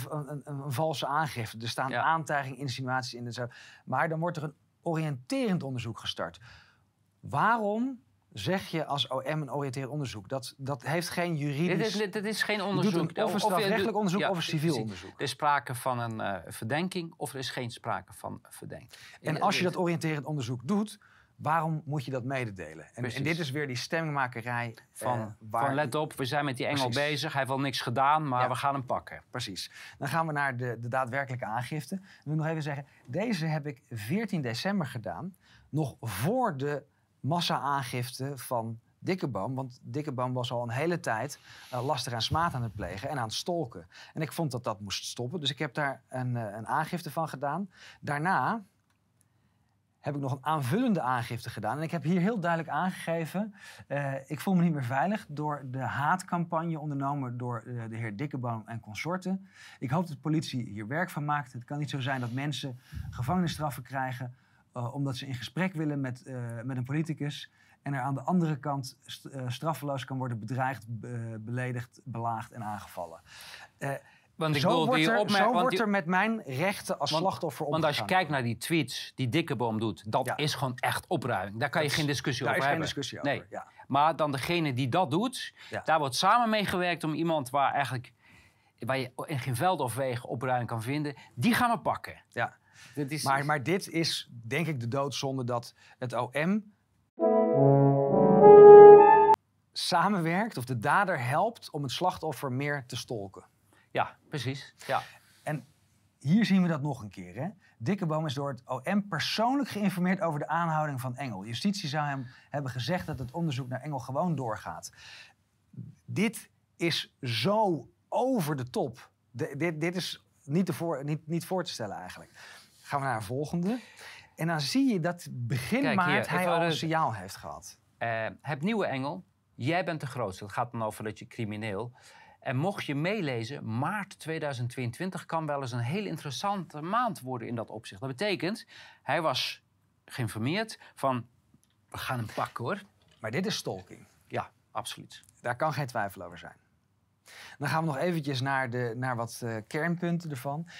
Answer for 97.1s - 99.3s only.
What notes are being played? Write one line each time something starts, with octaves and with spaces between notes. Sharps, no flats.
A3 B3 E4
C#3
A1 D3 E3 F#3 G3
D#2 D3 E4 G#4
A5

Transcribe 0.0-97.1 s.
een, een, een valse aangifte. Er staan Ja. aantijgingen, insinuaties in en zo. Maar dan wordt er een oriënterend onderzoek gestart. Waarom zeg je als OM een oriënterend onderzoek? Dat, dat heeft geen juridisch... Dit is, dit, is geen Je onderzoek. doet een, of een strafrechtelijk onderzoek ja, of een civiel onderzoek. Er is sprake van een eh, verdenking of er is geen sprake van verdenking. En als je dat oriënterend onderzoek doet, waarom moet je dat mededelen? En, en dit is weer die stemmingmakerij Van, eh, waar... van let op, we zijn met die engel Precies. bezig. Hij heeft wel niks gedaan, maar Ja. we gaan hem pakken. Precies. Dan gaan we naar de, de daadwerkelijke aangifte. Dan wil ik nog even zeggen, deze heb ik 14 december gedaan. Nog voor de massa-aangifte van Dikkeboom. Want Dikkeboom was al een hele tijd eh, lastig en smaad aan het plegen en aan het stolken. En ik vond dat dat moest stoppen. Dus ik heb daar een, eh, een aangifte van gedaan. Daarna heb ik nog een aanvullende aangifte gedaan. En ik heb hier heel duidelijk aangegeven... eh, ik voel me niet meer veilig door de haatcampagne ondernomen... door de heer Dikkeboom en consorten. Ik hoop dat de politie hier werk van maakt. Het kan niet zo zijn dat mensen gevangenisstraffen krijgen... eh, omdat ze in gesprek willen met, eh, met een politicus... en er aan de andere kant st- eh, straffeloos kan worden bedreigd, be- beledigd, belaagd en aangevallen. Want ik zo bedoel, wordt, er, zo want wordt die- er met mijn rechten als Want- slachtoffer Want als je kijkt naar die tweets die Dikkeboom doet, dat Ja. is gewoon echt opruiming. Daar kan je geen is- discussie daar over is geen hebben. discussie over, Nee. ja. Maar dan degene die dat doet, Ja. daar wordt samen mee gewerkt om iemand waar eigenlijk waar je in geen veld of wegen opruiming kan vinden, die gaan we pakken. Ja. Dit is, Maar, maar dit is denk ik de doodzonde dat het OM